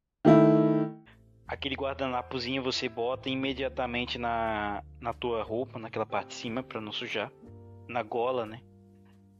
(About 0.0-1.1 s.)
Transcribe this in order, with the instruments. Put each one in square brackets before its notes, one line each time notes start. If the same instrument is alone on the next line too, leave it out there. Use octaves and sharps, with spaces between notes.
[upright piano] D#3 A3 E4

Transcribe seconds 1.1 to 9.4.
Aquele guardanapozinho você bota imediatamente na, na tua roupa, naquela parte de cima, pra não sujar. Na gola, né?